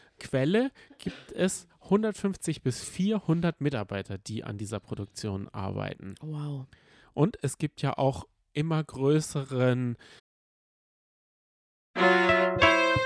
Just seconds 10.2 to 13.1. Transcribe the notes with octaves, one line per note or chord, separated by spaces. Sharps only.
F#3 F4
E5
E4 C5 C#5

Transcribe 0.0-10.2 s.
Quelle gibt es 150 bis 400 Mitarbeiter, die an dieser Produktion arbeiten. Wow. Und es gibt ja auch immer größeren